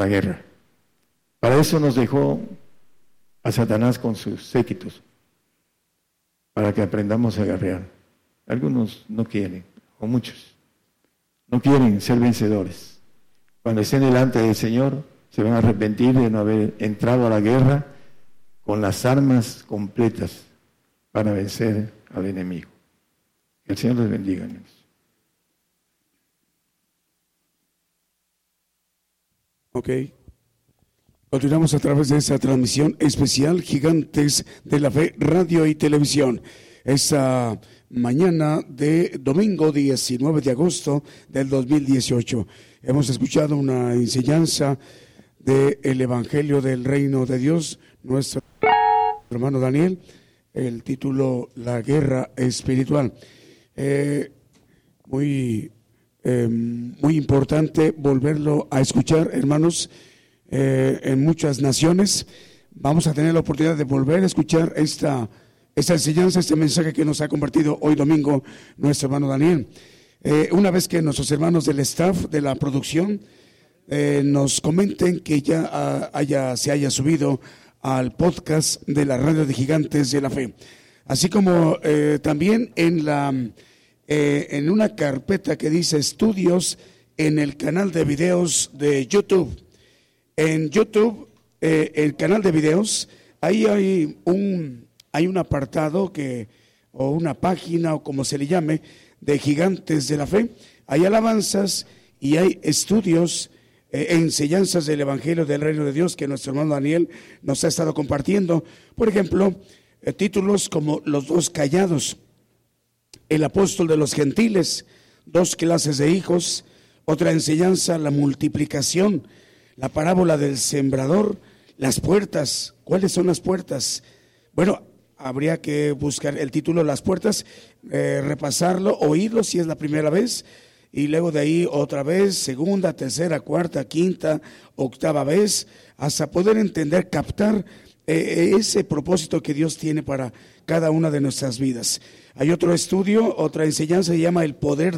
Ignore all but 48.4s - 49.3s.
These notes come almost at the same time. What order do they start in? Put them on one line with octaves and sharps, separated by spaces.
A4 F#5 A#5 G#5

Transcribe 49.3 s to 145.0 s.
hermano Daniel, el título La Guerra Espiritual. Eh, muy, em, muy importante volverlo a escuchar, hermanos, eh, en muchas naciones. Vamos a tener la oportunidad de volver a escuchar esta, esta enseñanza, este mensaje que nos ha compartido hoy domingo nuestro hermano Daniel. Eh, una vez que nuestros hermanos del staff de la producción eh, nos comenten que ya haya, se haya subido al podcast de la radio de gigantes de la fe. Así como eh, también en, la, en una carpeta que dice estudios en el canal de videos de YouTube. En YouTube, el canal de videos, ahí hay un, hay un apartado que, o una página, o como se le llame, de gigantes de la fe. Hay alabanzas y hay estudios eh, enseñanzas del Evangelio del Reino de Dios que nuestro hermano Daniel nos ha estado compartiendo. Por ejemplo, eh, títulos como Los dos callados, El apóstol de los gentiles, Dos clases de hijos, otra enseñanza, la multiplicación, la parábola del sembrador, las puertas. ¿Cuáles son las puertas? Bueno, habría que buscar el título Las puertas, eh, repasarlo, oírlo si es la primera vez y luego de ahí otra vez, segunda, tercera, cuarta, quinta, octava vez, hasta poder entender, captar eh, ese propósito que Dios tiene para cada una de nuestras vidas. Hay otro estudio, otra enseñanza, se llama el poder